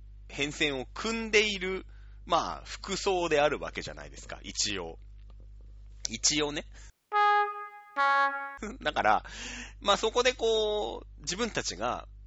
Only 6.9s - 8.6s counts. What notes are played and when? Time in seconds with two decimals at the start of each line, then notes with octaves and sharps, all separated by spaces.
7.14 G#4
7.98 C#4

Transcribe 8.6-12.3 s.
だから、まあそこでこう、自分たちが、